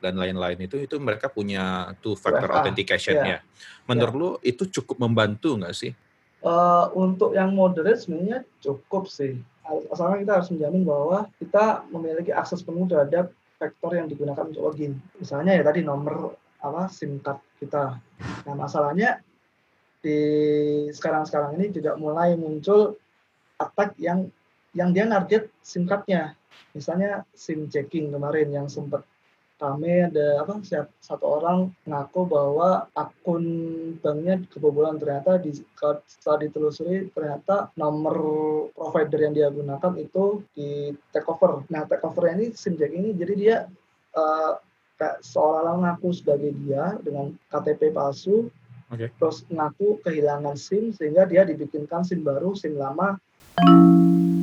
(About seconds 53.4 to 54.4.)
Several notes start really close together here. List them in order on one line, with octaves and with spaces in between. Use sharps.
F3 C#4 E4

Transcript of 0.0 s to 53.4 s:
dan lain-lain itu itu mereka punya two factor authentication yeah. ya. Menurut yeah. lo itu cukup membantu nggak sih? Uh, untuk yang moderate sebenarnya cukup sih. Asalkan kita harus menjamin bahwa kita memiliki akses penuh terhadap faktor yang digunakan untuk login. Misalnya ya tadi nomor apa SIM card kita. Nah masalahnya di sekarang-sekarang ini juga mulai muncul attack yang yang dia target SIM cardnya. Misalnya SIM checking kemarin yang sempat rame ada apa siap satu orang ngaku bahwa akun banknya kebobolan ternyata di setelah ditelusuri ternyata nomor provider yang dia gunakan itu di take over. Nah take over ini SIM jack ini jadi dia uh, kayak seolah-olah ngaku sebagai dia dengan KTP palsu, okay. terus ngaku kehilangan SIM sehingga dia dibikinkan SIM baru, SIM lama